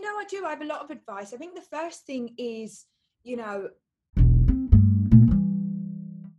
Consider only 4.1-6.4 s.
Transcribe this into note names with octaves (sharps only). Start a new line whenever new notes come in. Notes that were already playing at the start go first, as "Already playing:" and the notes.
E1 B1
C4
G2 A3
A#2 A3
E3 G3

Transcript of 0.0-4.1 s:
know I do. I have a lot of advice. I think the first thing is you know